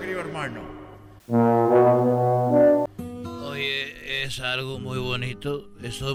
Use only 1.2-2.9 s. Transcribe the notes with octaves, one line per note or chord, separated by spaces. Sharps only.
A#2
B2
B2
D4